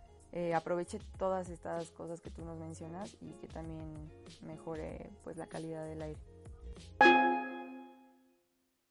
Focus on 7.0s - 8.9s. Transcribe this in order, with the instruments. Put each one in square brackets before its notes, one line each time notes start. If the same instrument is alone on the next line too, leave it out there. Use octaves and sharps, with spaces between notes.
[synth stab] C4 F4 [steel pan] G#5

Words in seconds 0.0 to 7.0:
eh, aproveche todas estas cosas que tú nos mencionas y que también mejore pues la calidad del aire.